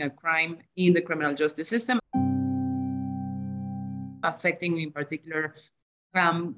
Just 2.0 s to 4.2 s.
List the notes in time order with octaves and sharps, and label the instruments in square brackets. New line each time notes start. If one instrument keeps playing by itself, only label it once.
[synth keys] G2 C3 G3 C4 G5